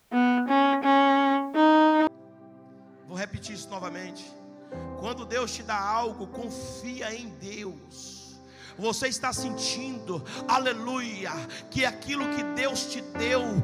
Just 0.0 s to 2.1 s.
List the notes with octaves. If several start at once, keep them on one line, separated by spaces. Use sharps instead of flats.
B3
C#4
C#4
D#4